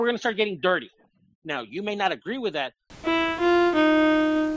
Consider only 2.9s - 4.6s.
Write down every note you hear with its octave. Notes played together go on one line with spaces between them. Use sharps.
E4
F4
D#4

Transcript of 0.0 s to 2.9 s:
going to start getting dirty. Now you may not agree with that